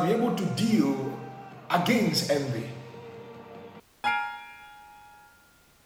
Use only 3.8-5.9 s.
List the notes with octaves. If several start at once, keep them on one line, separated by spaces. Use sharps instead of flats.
G#5 A#5 F6 C7 D7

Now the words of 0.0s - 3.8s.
be able to deal against envy.